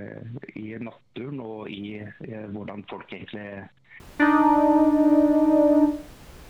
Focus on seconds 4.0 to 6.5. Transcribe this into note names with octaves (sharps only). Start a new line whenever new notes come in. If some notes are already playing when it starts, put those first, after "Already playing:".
D4 D#4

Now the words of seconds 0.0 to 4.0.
i naturen og i hvordan folk egentlig